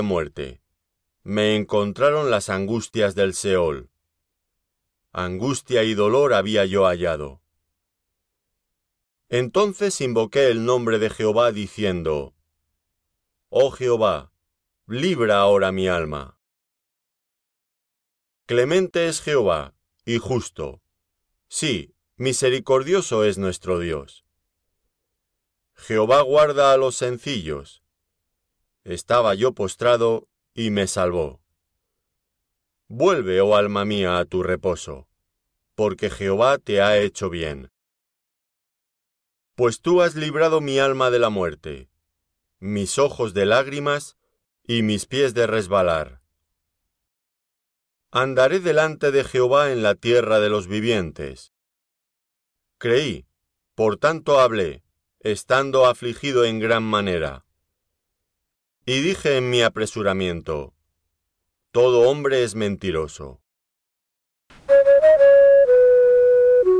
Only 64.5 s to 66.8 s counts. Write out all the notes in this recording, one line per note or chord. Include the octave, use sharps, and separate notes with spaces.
C#5
C#5
D#5
C#5
B4
F#4